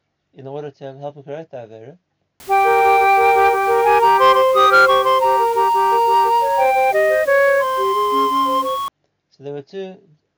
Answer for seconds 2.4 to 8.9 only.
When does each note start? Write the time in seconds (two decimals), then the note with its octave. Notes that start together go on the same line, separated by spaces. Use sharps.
2.48 G4 G5
2.65 A#4
2.83 G4
2.99 G4
3.16 A#4
3.34 G4
3.51 G4
3.67 A#4
3.84 G4 G#5
4.01 G4 A#5
4.19 C5 C6
4.36 C5 C6
4.53 G4 D#6
4.70 C5 F6
4.87 G4 C#6
5.04 C5 C6
5.21 G4 A#5
5.39 A#4
5.55 G4 A#5
5.72 G4
5.89 A#4
6.06 G4
6.24 A#4
6.40 C#5
6.57 C5 G5
6.74 C5
6.92 G4 D#5
7.09 C5
7.25 C5 C#5
7.43 C5
7.59 C5 C6
7.77 G4
7.94 G#4
8.11 C#4
8.28 C#4
8.45 C5
8.62 C5 C#6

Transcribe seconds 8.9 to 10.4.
So there were two